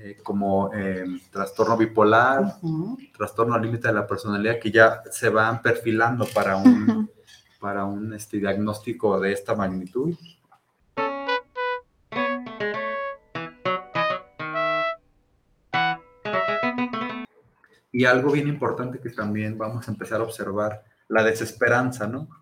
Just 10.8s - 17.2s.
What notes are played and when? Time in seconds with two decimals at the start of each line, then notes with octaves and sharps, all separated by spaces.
10.97 C#4 A4
11.27 B4
11.57 B4
12.12 A3
12.16 B3 C#5
12.46 A3
12.60 G#3
12.74 A3 C#5
13.35 E3
13.65 F#3
13.95 E3 D#5
14.10 F#3
14.39 D#3
14.55 E5
15.74 E3 F#5
16.25 G#3
16.33 F#3 E5
16.48 G#3
16.63 B3
16.78 B3
16.93 A3
17.01 B3
17.09 A3